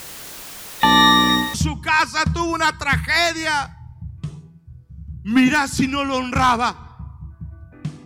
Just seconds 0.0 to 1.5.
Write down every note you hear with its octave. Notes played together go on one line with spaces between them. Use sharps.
B1 D5 A5 A#6